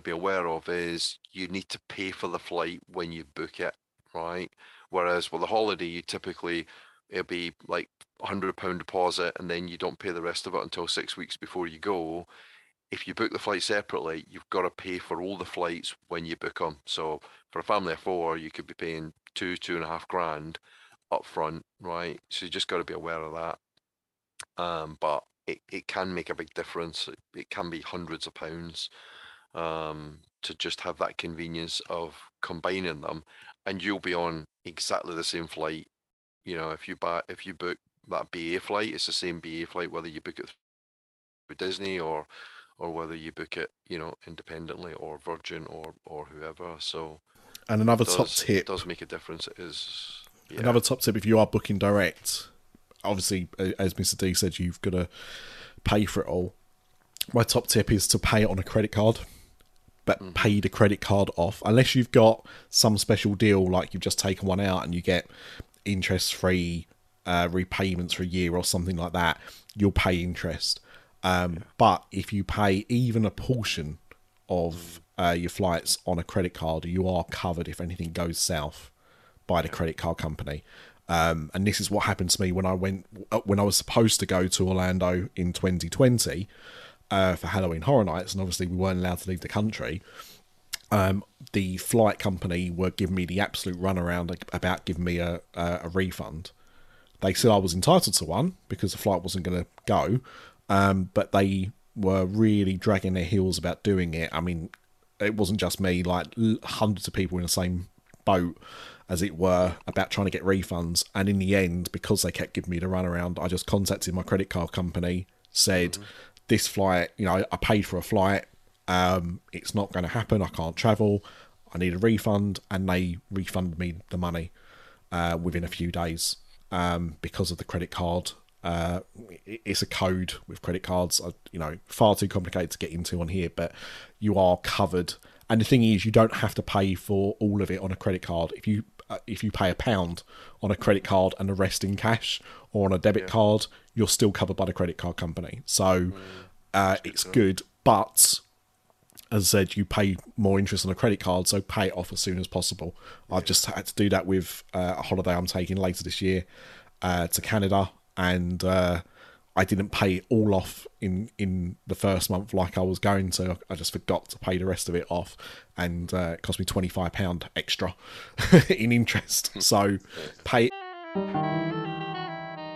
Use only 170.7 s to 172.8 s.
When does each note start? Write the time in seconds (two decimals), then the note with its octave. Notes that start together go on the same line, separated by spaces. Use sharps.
170.71 G4
170.82 F#4
170.93 F4
171.04 E4
171.15 G3 D#4
171.34 D#3 F4
171.43 E4
171.52 E3
171.72 A4
171.85 G4
172.00 G4
172.14 F#4
172.28 E4
172.56 D#4